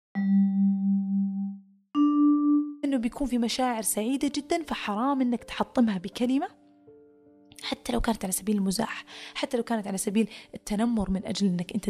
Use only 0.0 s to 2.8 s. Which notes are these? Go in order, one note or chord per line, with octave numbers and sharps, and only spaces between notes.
G3
D4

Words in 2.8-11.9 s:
أنه بيكون في مشاعر سعيدة جدا فحرام أنك تحطمها بكلمة. حتى لو كانت على سبيل المزاح حتى لو كانت على سبيل التنمر من أجل أنك أنت